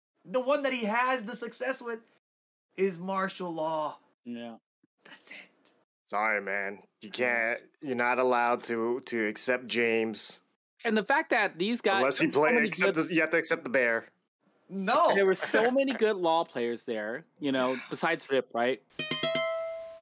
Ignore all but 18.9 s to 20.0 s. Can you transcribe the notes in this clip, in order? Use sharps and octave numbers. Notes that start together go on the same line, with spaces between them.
D#5
C6
E5
C6